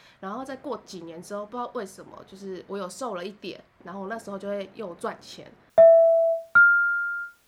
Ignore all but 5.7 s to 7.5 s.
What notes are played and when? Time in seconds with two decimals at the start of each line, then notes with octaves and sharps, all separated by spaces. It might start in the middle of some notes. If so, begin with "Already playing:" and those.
5.78 E5
6.55 F6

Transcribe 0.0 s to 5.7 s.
然后再过几年之后，不知道为什么，就是我有瘦了一点，然后那时候就会又赚钱，